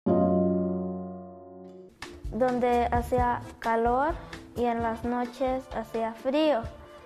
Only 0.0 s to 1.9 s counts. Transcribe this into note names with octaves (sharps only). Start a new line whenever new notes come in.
F#2 F4 D#5